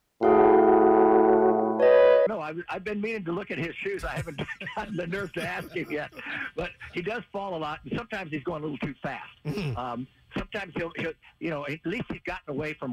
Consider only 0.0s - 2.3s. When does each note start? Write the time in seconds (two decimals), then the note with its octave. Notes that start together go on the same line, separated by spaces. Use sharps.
0.23 A2 F#4 G#4 F5
1.80 B4 C#5 D#5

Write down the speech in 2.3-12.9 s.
know. I've, I've been meaning to look at his shoes. I haven't gotten the nerve to ask him yet. But he does fall a lot. And sometimes he's going a little too fast. Um, sometimes he'll, he'll, you know, at least he's gotten away from